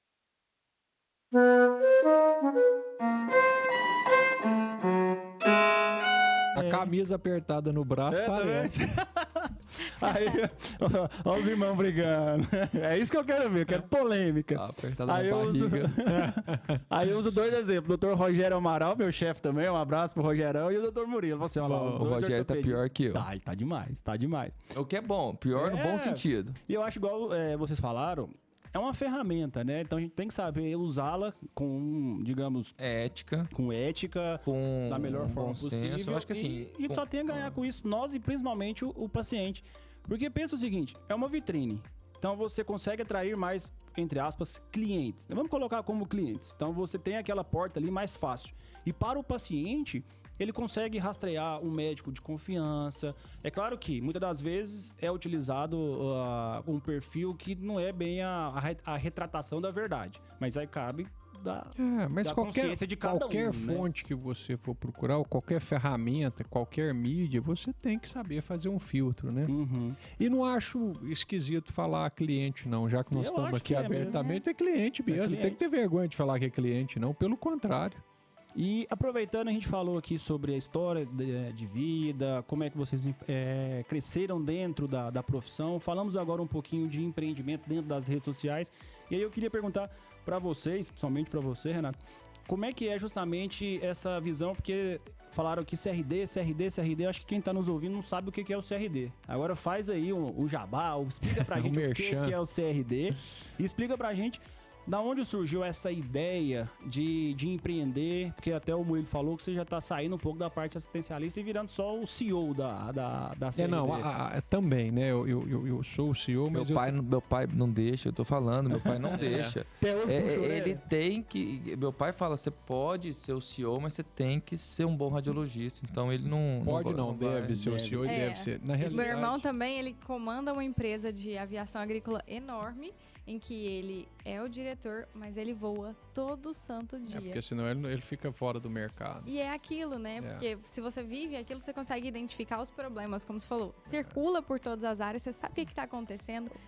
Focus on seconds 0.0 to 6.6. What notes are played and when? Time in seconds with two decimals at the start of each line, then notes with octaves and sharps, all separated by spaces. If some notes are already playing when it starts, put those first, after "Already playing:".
1.33 B3
1.80 C5
2.04 D#4
2.41 C#4
2.54 B4
3.00 A#3
3.30 C5
3.71 B5
4.08 C5
4.42 A3
4.80 F#3
5.40 G#3 E5
6.02 F#5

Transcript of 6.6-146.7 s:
A camisa apertada no braço É, parece. Aí, ó, os irmãos brigando. É isso que eu quero ver, eu quero polêmica. Tá apertada Aí na eu uso-. Aí eu uso dois exemplos. O doutor Rogério Amaral, meu chefe também, um abraço pro Rogerão, e o doutor Murilo. Assim, ó lá, O Rogério tá pior que eu. Tá, tá demais, tá demais. O que é bom, pior no É. bom sentido. E eu acho igual é, vocês falaram, é uma ferramenta, né? Então a gente tem que saber usá-la com, digamos, ética, com ética, com da melhor um forma possível. senso. Eu acho que assim. E, e com- só tem a ganhar com isso, nós e principalmente o, o paciente. Porque pensa o seguinte: é uma vitrine. Então você consegue atrair mais, entre aspas, clientes. Vamos colocar como clientes. Então você tem aquela porta ali mais fácil. E para o paciente, ele consegue rastrear um médico de confiança. É claro que muitas das vezes é utilizado ah, um perfil que não é bem a, a re- a retratação da verdade. Mas aí cabe da, É, mas da qualquer, consciência de cada qualquer um, né? fonte que você for procurar, ou qualquer ferramenta, qualquer mídia, você tem que saber fazer um filtro, né? Uhum. E não acho esquisito falar cliente, não, já que nós Eu estamos aqui é mesmo, abertamente, é cliente mesmo. cliente. Tem que ter vergonha de falar que é cliente, não. Pelo contrário. E aproveitando, a gente falou aqui sobre a história de, de vida, como é que vocês é, cresceram dentro da, da profissão. Falamos agora um pouquinho de empreendimento dentro das redes sociais. E aí eu queria perguntar para vocês, principalmente para você, Renato, como é que é justamente essa visão? Porque falaram aqui CRD, CRD, CRD. Acho que quem está nos ouvindo não sabe o que que é o CRD. Agora faz aí o, o jabá, ou explica pra O gente o que, que é o CRD. E explica pra gente da onde surgiu essa ideia de, de empreender? Porque até o Murilo falou que você já está saindo um pouco da parte assistencialista e virando só o CEO da, da, da É, não, a- a- também, né? Eu, eu, eu- eu sou o CEO, Meu mas eu- pai, não- meu pai não deixa, eu tô falando, meu pai não deixa. Até hoje É, puxa a é, orelha. ele tem que. Meu pai fala: você pode ser o CEO, mas você tem que ser um bom radiologista. Então ele não. pode não, vai- deve ser o deve. CEO e É. deve ser. Na Meu realidade, irmão também, ele comanda uma empresa de aviação agrícola enorme, em que ele é o diretor, mas ele voa todo santo é dia. porque senão ele, ele fica fora do mercado. E é aquilo, né? É. Porque se você vive aquilo, você consegue identificar os problemas, como você falou. Circula por todas as áreas, você sabe o que está acontecendo.